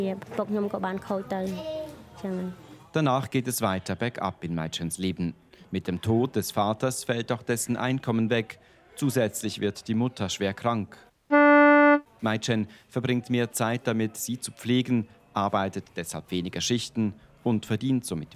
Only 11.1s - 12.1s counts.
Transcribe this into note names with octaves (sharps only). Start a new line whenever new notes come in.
D4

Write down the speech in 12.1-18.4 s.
Maichen verbringt mehr Zeit damit, sie zu pflegen, arbeitet deshalb weniger Schichten und verdient somit